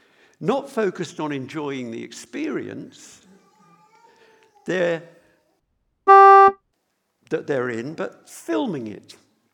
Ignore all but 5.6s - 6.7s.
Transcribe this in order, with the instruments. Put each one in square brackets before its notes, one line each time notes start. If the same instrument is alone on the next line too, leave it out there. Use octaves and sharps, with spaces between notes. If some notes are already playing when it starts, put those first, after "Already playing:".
[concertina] G4